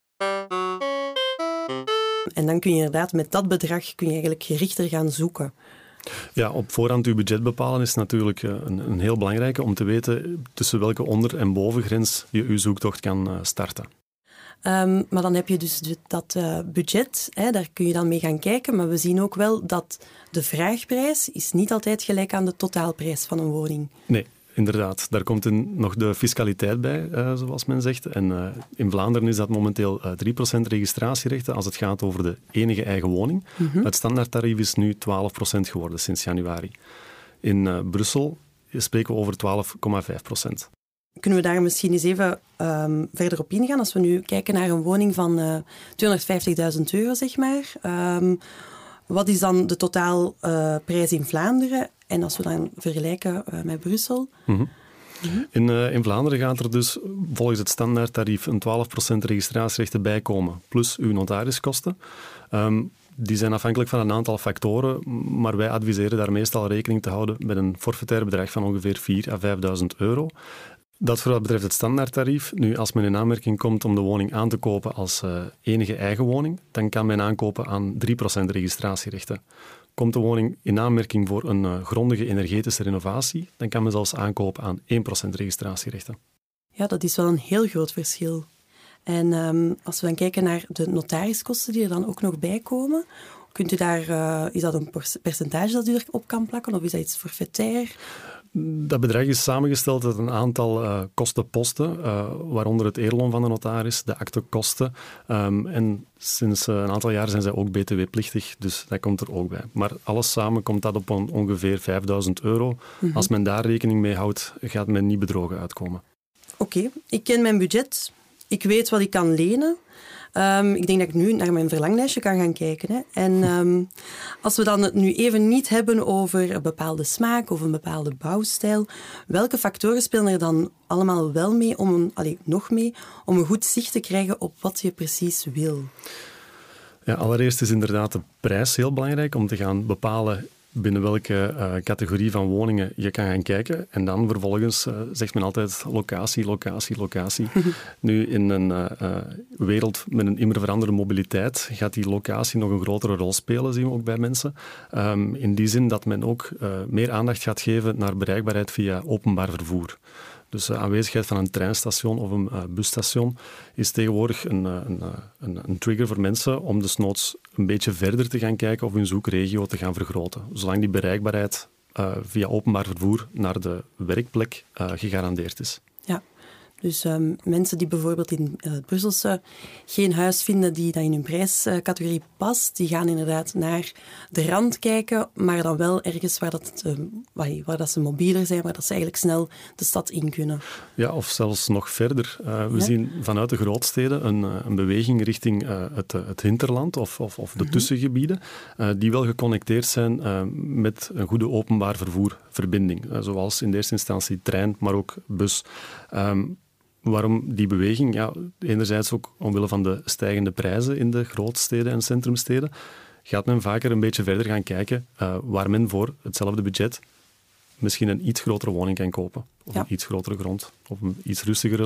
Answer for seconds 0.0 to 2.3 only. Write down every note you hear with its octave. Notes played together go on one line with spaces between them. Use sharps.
G3
F#3
C#4
C5
E4
C3
A4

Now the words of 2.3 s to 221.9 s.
en dan kun je inderdaad met dat bedrag kun je eigenlijk gerichter gaan zoeken. Ja, op voorhand uw budget bepalen is natuurlijk een, een heel belangrijke om te weten tussen welke onder- en bovengrens je uw zoektocht kan starten. Um, maar dan heb je dus dat uh, budget, hè, daar kun je dan mee gaan kijken. Maar we zien ook wel dat de vraagprijs is niet altijd gelijk aan de totaalprijs van een woning. Nee, Inderdaad, daar komt nog de fiscaliteit bij, uh, zoals men zegt. En uh, in Vlaanderen is dat momenteel uh, 3% registratierechten als het gaat over de enige eigen woning. Mm -hmm. Het standaardtarief is nu 12% geworden sinds januari. In Brussel spreken we over 12,5%. Kunnen we daar misschien eens even um, verder op ingaan? Als we nu kijken naar een woning van 250.000 euro, zeg maar. Um, wat is dan de totaalprijs in Vlaanderen? En als we dan vergelijken uh, met Brussel. Mm -hmm. In, uh, in, Vlaanderen gaat er dus volgens het standaardtarief een 12% registratierechten bij komen, plus uw notariskosten. Um, die zijn afhankelijk van een aantal factoren, maar wij adviseren daar meestal rekening te houden met een forfaitair bedrag van ongeveer 4.000 à 5.000 euro. Dat voor wat betreft het standaardtarief. Nu, als men in aanmerking komt om de woning aan te kopen als uh, enige eigen woning, dan kan men aankopen aan 3% registratierechten. Komt de woning in aanmerking voor een uh, grondige energetische renovatie, dan kan men zelfs aankopen aan 1% registratierechten. Ja, dat is wel een heel groot verschil. En um, als we dan kijken naar de notariskosten die er dan ook nog bij komen, kunt u daar, uh, is dat een percentage dat u erop kan plakken of is dat iets forfaitair? Dat bedrag is samengesteld uit een aantal uh, kostenposten, uh, waaronder het eerloon van de notaris, de aktekosten. Um, en sinds uh, een aantal jaar zijn zij ook btw-plichtig, dus dat komt er ook bij. Maar alles samen komt dat op ongeveer 5000 euro. Mm -hmm. Als men daar rekening mee houdt, gaat men niet bedrogen uitkomen. Oké, okay. ik ken mijn budget. Ik weet wat ik kan lenen. Um, ik denk dat ik nu naar mijn verlanglijstje kan gaan kijken. Hè. En um, als we dan het nu even niet hebben over een bepaalde smaak of een bepaalde bouwstijl, welke factoren spelen er dan allemaal wel mee, om een, nog mee, om een goed zicht te krijgen op wat je precies wil? Ja, allereerst is inderdaad de prijs heel belangrijk om te gaan bepalen binnen welke uh, categorie van woningen je kan gaan kijken. En dan vervolgens uh, zegt men altijd locatie, locatie, locatie. nu, in een uh, wereld met een immer veranderende mobiliteit gaat die locatie nog een grotere rol spelen, zien we ook bij mensen. Um, in die zin dat men ook meer aandacht gaat geven naar bereikbaarheid via openbaar vervoer. Dus de aanwezigheid van een treinstation of een busstation is tegenwoordig een, een, een, een, trigger voor mensen om desnoods een beetje verder te gaan kijken of hun zoekregio te gaan vergroten. Zolang die bereikbaarheid uh, via openbaar vervoer naar de werkplek uh, gegarandeerd is. Dus um, mensen die bijvoorbeeld in het Brusselse geen huis vinden die dat in hun prijscategorie past, die gaan inderdaad naar de rand kijken, maar dan wel ergens waar, dat, uh, waar, dat ze mobieler zijn, waar dat ze eigenlijk snel de stad in kunnen. Ja, of zelfs nog verder. Uh, we ja? zien vanuit de grootsteden een, een beweging richting het, het hinterland of, of, of de -hmm. tussengebieden, die wel geconnecteerd zijn met een goede openbaar vervoerverbinding, zoals in de eerste instantie trein, maar ook bus. Um, Waarom die beweging? Ja, enerzijds ook omwille van de stijgende prijzen in de grootsteden en centrumsteden, gaat men vaker een beetje verder gaan kijken uh, waar men voor hetzelfde budget misschien een iets grotere woning kan kopen. Of ja. een iets grotere grond. Of een iets rustigere